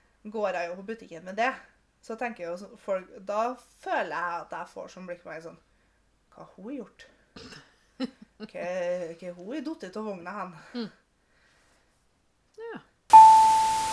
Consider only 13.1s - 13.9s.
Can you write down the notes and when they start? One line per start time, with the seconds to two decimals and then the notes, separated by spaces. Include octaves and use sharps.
13.13 A5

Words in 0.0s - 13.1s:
går jeg jo på butikken med det. Så tenker jeg jo folk Da føler jeg at jeg får sånn blikk på meg sånn Hva har hun gjort? Hva har hun ut av vogna hen? Ja.